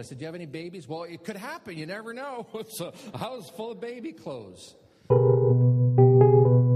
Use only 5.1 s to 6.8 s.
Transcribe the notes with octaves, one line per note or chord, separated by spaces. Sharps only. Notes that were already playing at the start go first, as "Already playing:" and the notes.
Already playing: B2 G4 G#4 A#4 B4
B2
B2 G4
G#4
B2 B4